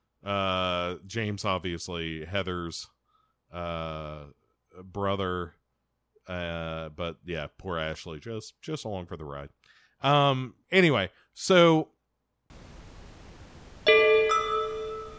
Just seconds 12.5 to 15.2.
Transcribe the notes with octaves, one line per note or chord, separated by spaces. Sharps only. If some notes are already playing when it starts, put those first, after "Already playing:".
A4 D#5
D#6 E6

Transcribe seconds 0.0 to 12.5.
Uh, James obviously Heather's uh brother. Uh, but yeah, poor Ashley just just along for the ride. Um, anyway, so